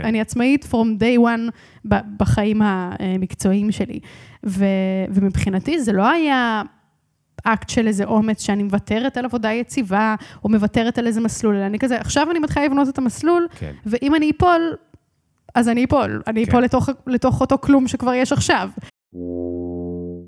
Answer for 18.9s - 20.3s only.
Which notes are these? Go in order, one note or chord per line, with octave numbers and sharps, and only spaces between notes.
F2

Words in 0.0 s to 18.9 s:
כן. אני עצמאית from day one בחיים המקצועיים שלי. ו, ומבחינתי זה לא היה... אקט של איזה אומץ שאני מוותרת על עבודה יציבה, או מוותרת על איזה מסלול, אלא אני כזה, עכשיו אני מתחילה לבנות את המסלול, כן. ואם אני אפול, אז אני אפול, אני אפול כן. לתוך, לתוך אותו כלום שכבר יש עכשיו.